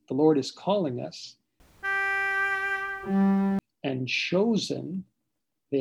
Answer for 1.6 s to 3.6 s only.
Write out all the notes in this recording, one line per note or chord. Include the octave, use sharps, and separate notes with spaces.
G4
G3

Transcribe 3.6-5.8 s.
and chosen. They